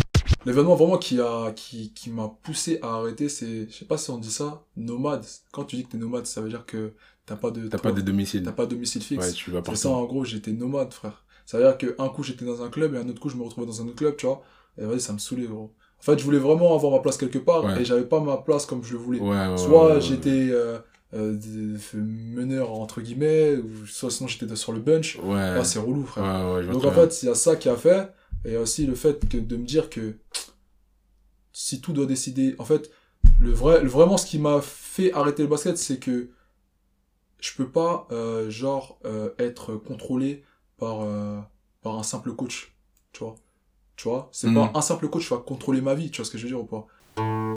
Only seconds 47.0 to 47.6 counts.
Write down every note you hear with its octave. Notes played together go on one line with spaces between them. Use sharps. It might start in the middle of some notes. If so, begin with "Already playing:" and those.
A2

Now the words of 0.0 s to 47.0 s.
l'événement vraiment qui a, qui, qui m'a poussé à arrêter, c'est, je sais pas si on dit ça, nomade. Quand tu dis que t'es nomade, ça veut dire que t'as pas de, T'as pas de domicile. t'as pas de domicile fixe. Ouais, tu vas c'est ça, en gros, j'étais nomade, frère. Ça veut dire que un coup j'étais dans un club et un autre coup je me retrouvais dans un autre club, tu vois. Et vas-y, ça me saoulait, gros. En fait, je voulais vraiment avoir ma place quelque part Ouais. et j'avais pas ma place comme je le voulais. Ouais, ouais, ouais, soit ouais, ouais. j'étais, euh, euh, meneur entre guillemets, ou soit sinon j'étais sur le bench. Ouais. Ah, c'est relou, frère. ouais, Donc en bien. fait, il y a ça qui a fait, et aussi le fait que de me dire que si tout doit décider, en fait, le vrai, le- vraiment ce qui m'a fait arrêter le basket, c'est que je peux pas, euh, genre, euh, être contrôlé par, euh, par un simple coach, tu vois. Tu vois, c'est Mhm. pas un simple coach qui va contrôler ma vie, tu vois ce que je veux dire ou pas?